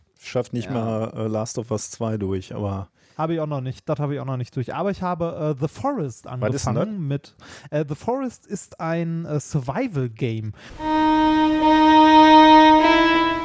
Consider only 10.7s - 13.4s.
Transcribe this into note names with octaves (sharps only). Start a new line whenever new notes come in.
D#4
D#4
E4